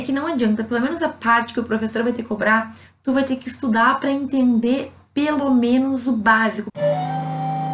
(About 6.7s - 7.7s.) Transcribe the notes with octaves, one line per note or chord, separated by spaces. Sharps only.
D#3 F#3 C4 D#4 D5
F#5
G5
G5
G5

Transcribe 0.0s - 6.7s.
que não adianta, pelo menos a parte que o professor vai que cobrar, tu vai ter que estudar para entender pelo menos o básico,